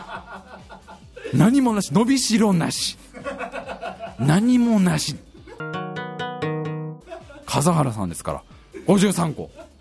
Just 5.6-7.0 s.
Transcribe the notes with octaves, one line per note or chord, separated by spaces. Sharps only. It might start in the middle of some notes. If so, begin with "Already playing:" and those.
Already playing: D#3 F5
F#3
B3
B3
D#3
D#3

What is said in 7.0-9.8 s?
笠原さんですから、53個、